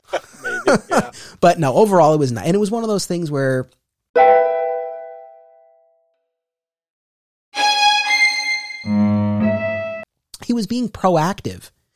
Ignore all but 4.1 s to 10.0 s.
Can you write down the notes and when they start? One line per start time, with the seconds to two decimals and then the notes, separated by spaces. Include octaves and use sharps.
4.16 B4 E5 G5
7.57 G#5
8.09 C7
8.87 G#2
9.45 E5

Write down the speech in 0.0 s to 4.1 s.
Maybe, yeah. but no, overall it was not. And it was one of those things where